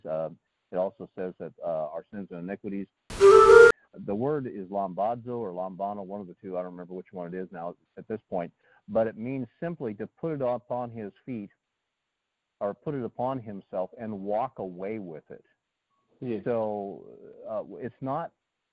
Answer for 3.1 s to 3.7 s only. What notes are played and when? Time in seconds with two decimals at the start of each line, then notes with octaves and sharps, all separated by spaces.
3.21 G4
3.31 A4
3.47 A#4